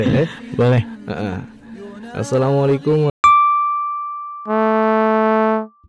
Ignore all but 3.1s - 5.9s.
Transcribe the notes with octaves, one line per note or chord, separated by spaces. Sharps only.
D6
A3